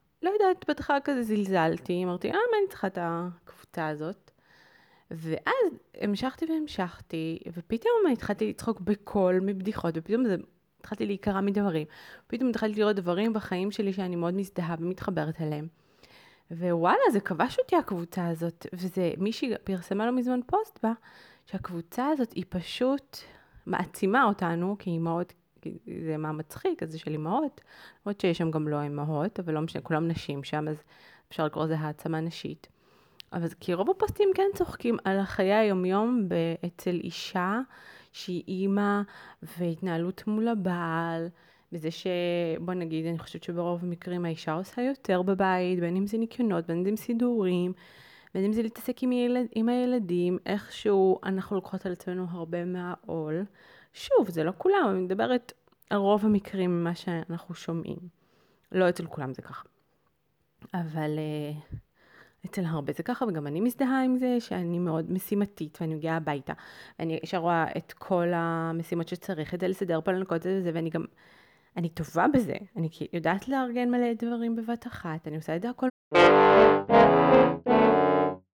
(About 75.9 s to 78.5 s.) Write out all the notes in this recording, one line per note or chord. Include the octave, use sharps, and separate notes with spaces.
G2 D3 F3
G3 A3
E2 C#3 E3 G#3 A#3
A#3 C4
F#2 D3 A3 B3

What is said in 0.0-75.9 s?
לא יודעת, בהתחלה כזה זלזלתי, אמרתי, אה, מה אני צריכה את הקבוצה הזאת? ואז המשכתי והמשכתי, ופתאום התחלתי לצחוק בקול מבדיחות, ופתאום זה, התחלתי להיקרע מדברים. פתאום התחלתי לראות דברים בחיים שלי שאני מאוד מזדהה ומתחברת אליהם. ווואלה, זה כבש אותי הקבוצה הזאת, וזה, מישהי פרסמה לא מזמן פוסט בה, שהקבוצה הזאת היא פשוט מעצימה אותנו כאימהות, זה מה מצחיק, אז זה של אימהות, למרות שיש שם גם לא אימהות, אבל לא משנה, כולם נשים שם, אז אפשר לקרוא לזה העצמה נשית. אבל כי רוב הפוסטים כן צוחקים על החיי היומיום אצל אישה שהיא אימא והתנהלות מול הבעל, וזה שבוא נגיד, אני חושבת שברוב המקרים האישה עושה יותר בבית, בין אם זה ניקיונות, בין אם זה סידורים, בין אם זה להתעסק עם, ילד, עם הילדים, איכשהו אנחנו לוקחות על עצמנו הרבה מהעול. שוב, זה לא כולם, אני מדברת על רוב המקרים ממה שאנחנו שומעים. לא אצל כולם זה ככה. אבל... Uh, אצל הרבה זה ככה, וגם אני מזדהה עם זה שאני מאוד משימתית, ואני מגיעה הביתה, ואני ישר רואה את כל המשימות שצריך, את זה לסדר פה לנקות את זה, ואני גם, אני טובה בזה, אני יודעת לארגן מלא דברים בבת אחת, אני עושה את זה הכל